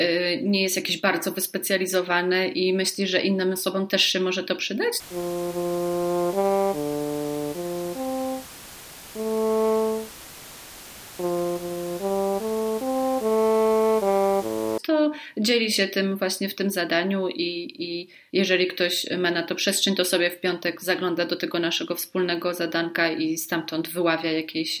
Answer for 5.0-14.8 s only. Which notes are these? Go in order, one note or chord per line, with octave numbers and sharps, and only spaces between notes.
F3
F3
G3
D3
F3
C4
A3
F3
F3
G3
A3
C4
A3
G3
A2